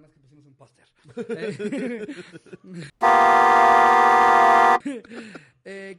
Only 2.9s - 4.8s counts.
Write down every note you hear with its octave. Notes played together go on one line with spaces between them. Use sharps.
A#3 B3 F4 G4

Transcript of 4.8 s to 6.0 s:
eh,